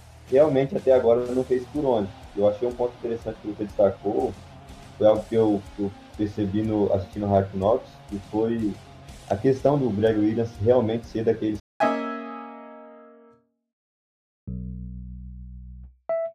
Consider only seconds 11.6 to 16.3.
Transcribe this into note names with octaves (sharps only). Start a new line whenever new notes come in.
A#3 C#4 D#5 E5 G#5
B1
E5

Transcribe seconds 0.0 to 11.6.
realmente até agora não fez por onde. Eu achei um ponto interessante que você destacou, foi algo que eu, eu percebi no, assistindo Hard Knocks, que foi a questão do Greg Williams realmente ser daqueles